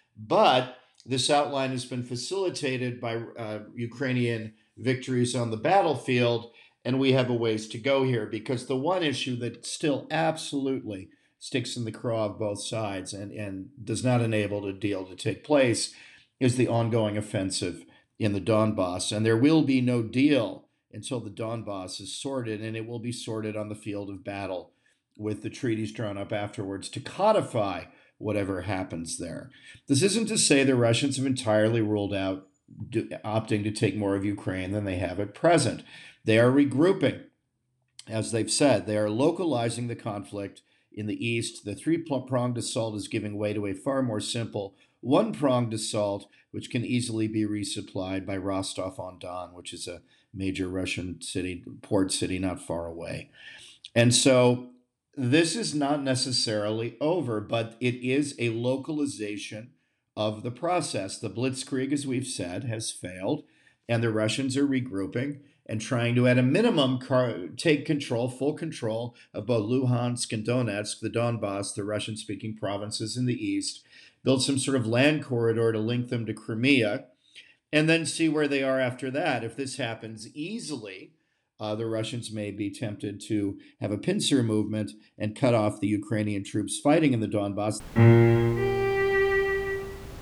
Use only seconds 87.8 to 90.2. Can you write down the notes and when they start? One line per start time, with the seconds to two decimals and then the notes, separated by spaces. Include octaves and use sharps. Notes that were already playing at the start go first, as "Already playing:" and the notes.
87.96 A#2
88.58 G4